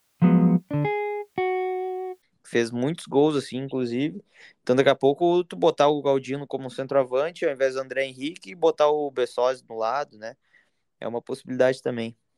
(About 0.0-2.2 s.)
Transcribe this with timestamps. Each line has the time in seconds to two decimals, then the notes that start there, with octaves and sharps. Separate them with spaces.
0.22 F3 F#3 G#3 B3
0.71 D3 D4
0.85 G#4
1.38 F#4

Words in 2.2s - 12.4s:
Fez muitos gols, assim, inclusive. Então, daqui a pouco, tu botar o Galdino como centroavante, ao invés do André Henrique, e botar o Bessosi no lado, né? É uma possibilidade também.